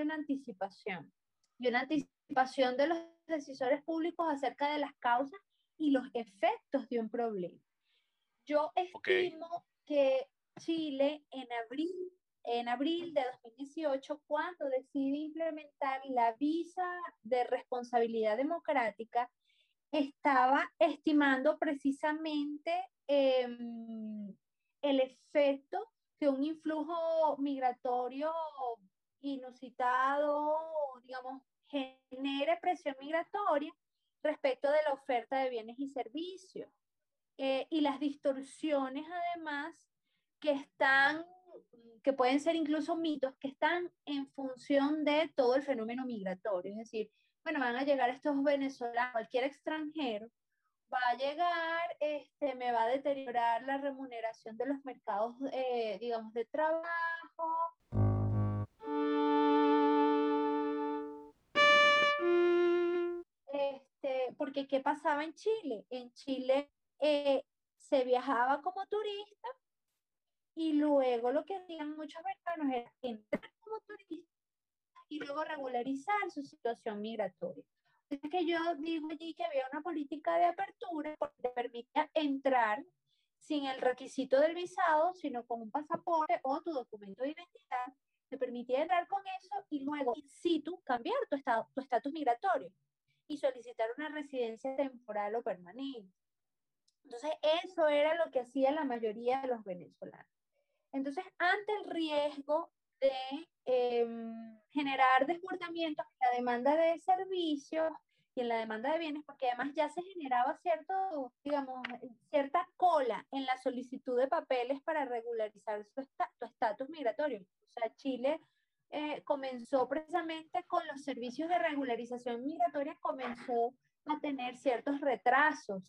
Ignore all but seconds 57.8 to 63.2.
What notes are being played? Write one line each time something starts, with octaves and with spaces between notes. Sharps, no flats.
G#1
G#2
D4 A4
D5
F4